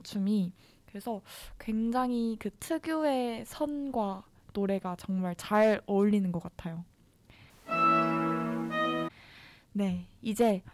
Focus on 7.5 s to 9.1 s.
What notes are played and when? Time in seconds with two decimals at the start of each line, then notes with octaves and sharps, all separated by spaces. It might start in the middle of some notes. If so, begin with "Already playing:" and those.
7.67 E3 A#3 C#4 E5
8.70 E3 B3 D#5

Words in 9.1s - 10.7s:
네, 이제